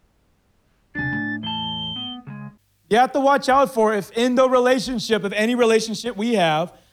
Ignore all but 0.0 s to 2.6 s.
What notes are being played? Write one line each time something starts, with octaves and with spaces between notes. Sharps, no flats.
D#1 C3 D4 G#5 A6
A2
E2 A5 G7
B3
C#3 G3 G#3